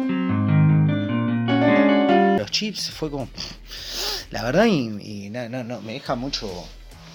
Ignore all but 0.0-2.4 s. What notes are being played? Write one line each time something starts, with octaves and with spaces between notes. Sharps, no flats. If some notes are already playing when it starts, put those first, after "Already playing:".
Already playing: C4
F#3
G#2
D#3
G#2
D4
A#2
A#2
C#4 F#4
D4
G#3
C#4
F#4
G3 F4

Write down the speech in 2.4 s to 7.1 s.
los Chips fue como... La verdad y, no, no, me deja mucho...